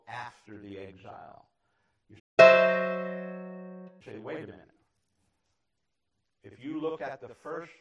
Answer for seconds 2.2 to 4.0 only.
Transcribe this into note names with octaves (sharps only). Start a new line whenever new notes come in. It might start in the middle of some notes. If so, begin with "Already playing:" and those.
F#3 C5 D#5 E5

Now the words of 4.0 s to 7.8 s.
say, wait a minute. If you look at the first